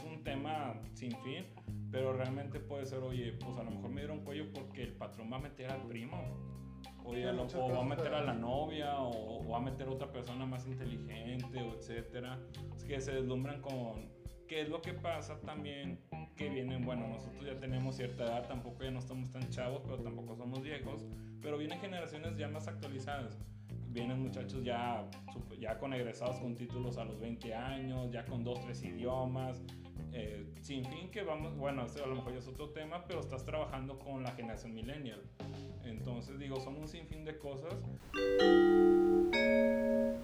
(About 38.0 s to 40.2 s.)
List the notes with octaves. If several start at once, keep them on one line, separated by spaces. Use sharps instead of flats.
D4 G4 B4
G3 D#4 F4 A4 F#5
A#3 G#4 C#5 D#5